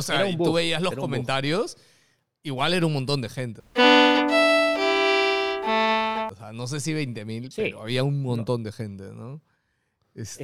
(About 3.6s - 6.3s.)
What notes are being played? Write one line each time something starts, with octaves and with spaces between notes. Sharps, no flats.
B3 D4
E5
E4 G4
A3